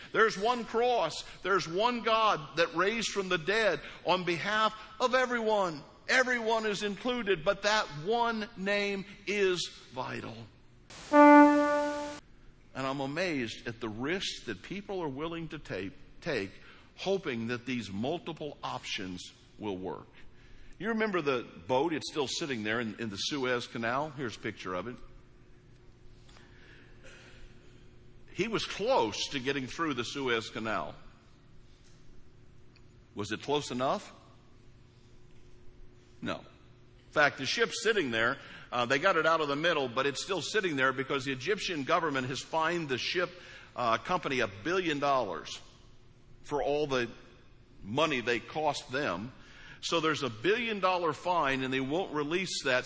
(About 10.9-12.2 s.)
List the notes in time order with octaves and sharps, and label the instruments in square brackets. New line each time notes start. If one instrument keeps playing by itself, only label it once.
[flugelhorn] D4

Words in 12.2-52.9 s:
And I'm amazed at the risks that people are willing to take, take hoping that these multiple options will work. You remember the boat? It's still sitting there in, in the Suez Canal. Here's a picture of it. He was close to getting through the Suez Canal. Was it close enough? No. In fact, the ship's sitting there. Uh, they got it out of the middle, but it's still sitting there because the Egyptian government has fined the ship uh, company a billion dollars for all the money they cost them. So there's a billion dollar fine and they won't release that.